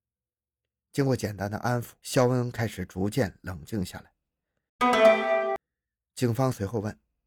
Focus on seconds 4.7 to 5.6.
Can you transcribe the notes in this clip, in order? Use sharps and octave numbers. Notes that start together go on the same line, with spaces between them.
B3
A3
G4